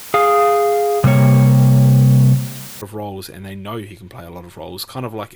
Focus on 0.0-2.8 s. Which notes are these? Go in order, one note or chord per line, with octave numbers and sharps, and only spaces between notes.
G#4 F5
C3 G3 A#3 C#5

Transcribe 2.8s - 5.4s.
of roles and they know he can play a lot of roles kind of like